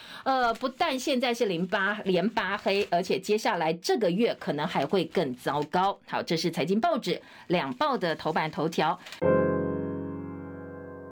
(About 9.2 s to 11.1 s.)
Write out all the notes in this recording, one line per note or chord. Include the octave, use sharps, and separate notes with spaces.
F#2 C#3 E3 G#3 C#4 C5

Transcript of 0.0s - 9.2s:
呃，不但现在是零八连八黑，而且接下来这个月可能还会更糟糕。好，这是财经报纸两报的头版头条。